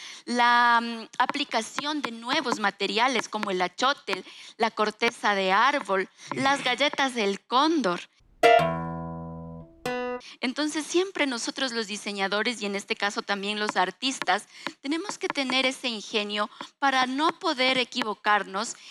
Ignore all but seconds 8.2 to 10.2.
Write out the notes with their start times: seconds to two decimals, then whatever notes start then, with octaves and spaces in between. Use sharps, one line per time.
8.43 A#4 D5 E5 F5
8.59 E2
9.85 B3